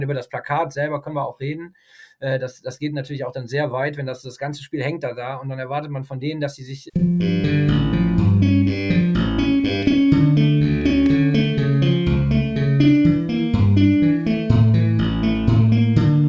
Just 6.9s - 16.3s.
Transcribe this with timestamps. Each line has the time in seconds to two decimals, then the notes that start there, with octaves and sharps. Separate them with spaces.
6.96 F3
7.20 G2
7.44 D3
7.68 A1
7.93 F3
8.18 G2
8.42 C#4
8.66 G2
8.90 F3
9.15 A1
9.38 C#4
9.64 G2
9.87 C#4
10.12 D3
10.37 A3
10.61 D2
10.85 C#4
11.10 D3
11.34 A3
11.57 C#3
11.82 F3
12.06 C#2
12.31 A3
12.56 C#3
12.80 D4
13.05 E3
13.29 A#3
13.53 G2
13.77 D4
14.02 E3
14.26 A3
14.49 A2
14.74 E3
14.99 A1
15.23 A3
15.47 A2
15.72 A#3
15.96 D3